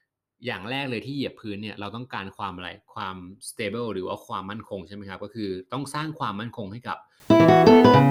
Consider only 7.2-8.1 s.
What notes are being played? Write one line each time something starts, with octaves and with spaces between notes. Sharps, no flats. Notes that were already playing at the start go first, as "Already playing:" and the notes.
E4
E3
F#4
B3 A4
B4
C#3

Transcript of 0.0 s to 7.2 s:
อย่างแรกเลยที่เหยียบพื้นเนี่ยเราต้องการความอะไรความ stable หรือว่าความมั่นคงใช่ไหมครับก็คือต้องสร้างความมั่นคงให้กับ